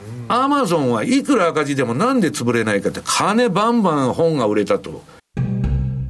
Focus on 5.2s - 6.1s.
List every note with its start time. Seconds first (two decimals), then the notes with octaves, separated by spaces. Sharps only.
5.37 B2 G3
5.64 C2